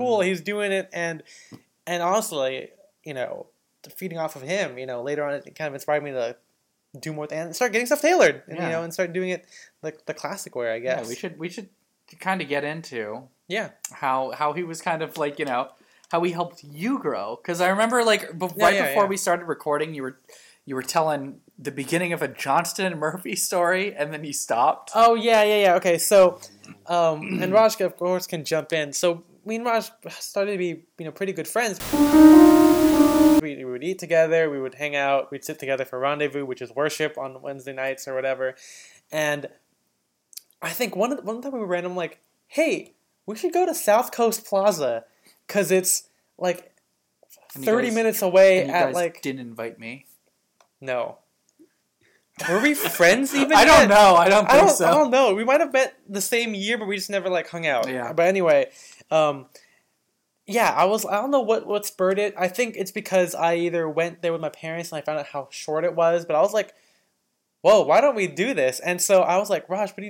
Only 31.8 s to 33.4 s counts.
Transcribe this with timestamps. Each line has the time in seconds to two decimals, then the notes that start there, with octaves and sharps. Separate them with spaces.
31.93 D4
32.13 D#4
32.33 F4
32.73 D#4
32.92 D4
33.13 D#4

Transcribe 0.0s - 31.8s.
cool. He's doing it, and and honestly, you know, feeding off of him, you know, later on it kind of inspired me to do more and start getting stuff tailored, and, Yeah. you know, and start doing it like the classic wear, I guess. Yeah, we should we should kind of get into Yeah. how how he was kind of like you know how he helped you grow because I remember like be- Yeah, right yeah, before we started recording you were you were telling the beginning of a Johnston and Murphy story and then he stopped. Oh yeah, yeah, yeah. Okay, so um, and Rajka of course can jump in. So me and Raj started to be you know pretty good friends.